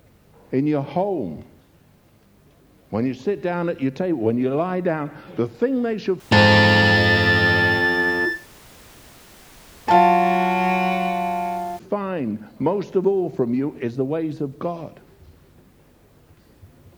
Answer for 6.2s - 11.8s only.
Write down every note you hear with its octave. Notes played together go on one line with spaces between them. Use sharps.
G#2 F4 A4 A6
F#3 F4 A5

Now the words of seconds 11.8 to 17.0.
find most of all from you is the ways of God.